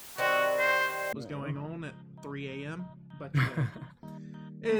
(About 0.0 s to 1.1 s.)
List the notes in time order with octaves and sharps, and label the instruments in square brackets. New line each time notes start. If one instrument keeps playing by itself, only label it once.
[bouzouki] D#3 G3 C4 [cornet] F#4
[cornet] C5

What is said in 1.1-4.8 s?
was no. going on at 3 a.m. But know, it,